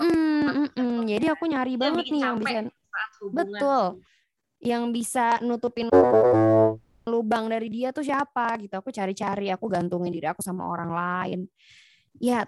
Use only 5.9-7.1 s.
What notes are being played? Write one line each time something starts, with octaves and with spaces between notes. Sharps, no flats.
F#2
B2
A2
B2
A2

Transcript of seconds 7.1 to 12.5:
lubang dari dia tuh siapa gitu. Aku cari-cari, aku gantungin diri aku sama orang lain. Ya